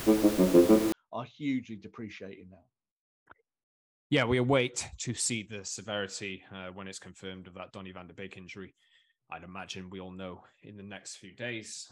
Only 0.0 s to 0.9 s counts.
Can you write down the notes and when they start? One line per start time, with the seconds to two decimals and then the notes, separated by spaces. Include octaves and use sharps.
0.07 A2
0.23 G#2
0.39 F#2
0.54 F2
0.69 A2